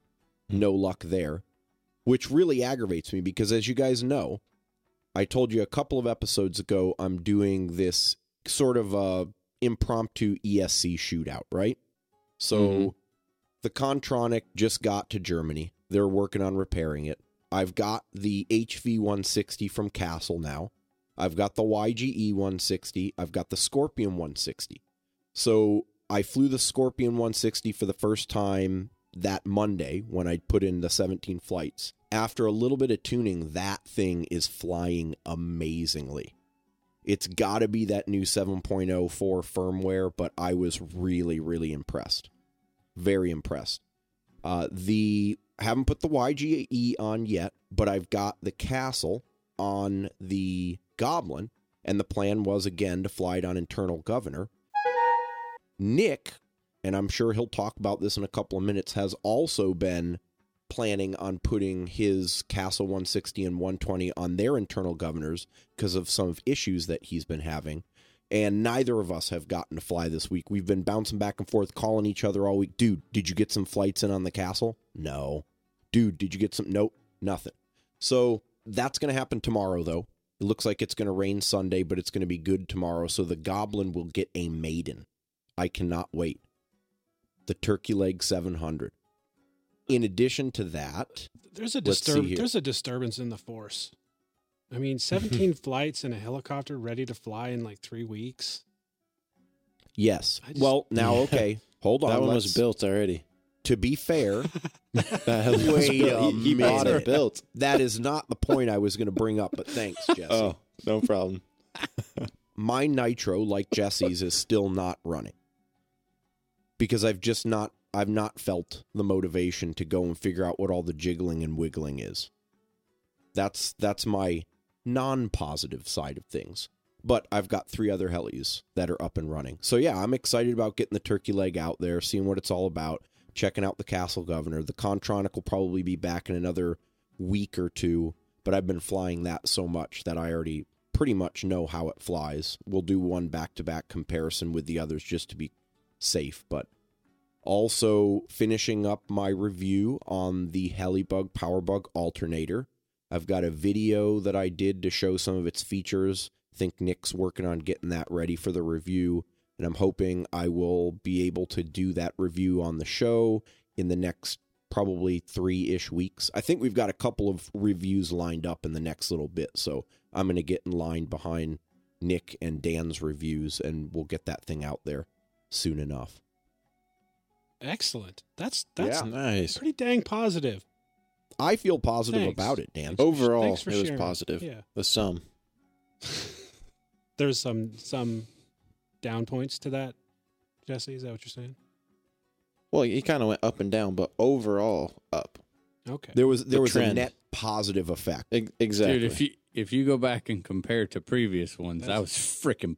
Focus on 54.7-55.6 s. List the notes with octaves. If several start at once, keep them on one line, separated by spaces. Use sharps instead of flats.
G#5
B4
A#5